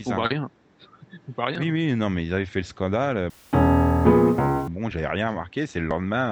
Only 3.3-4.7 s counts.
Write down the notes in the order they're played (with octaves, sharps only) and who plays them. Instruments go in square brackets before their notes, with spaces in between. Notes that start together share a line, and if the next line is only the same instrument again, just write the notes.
[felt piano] E1 C#4
A#2 F3 G#3 B3
C#2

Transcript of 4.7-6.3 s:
Bon, j'avais rien remarqué. C'est le lendemain.